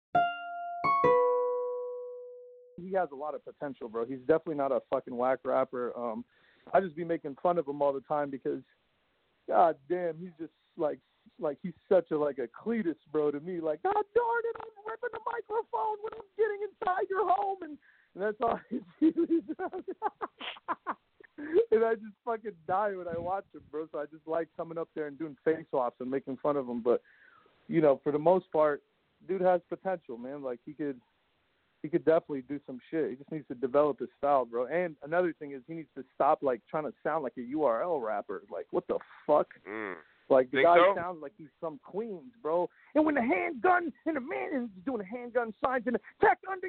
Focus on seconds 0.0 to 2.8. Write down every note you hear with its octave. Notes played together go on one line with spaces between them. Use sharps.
F5
C#6
B4